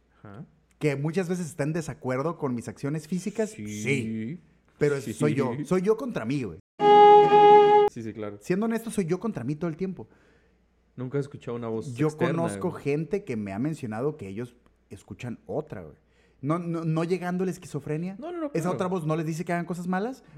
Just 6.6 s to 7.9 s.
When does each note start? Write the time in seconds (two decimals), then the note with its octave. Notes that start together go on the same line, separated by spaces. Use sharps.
6.82 G#4
7.28 G#4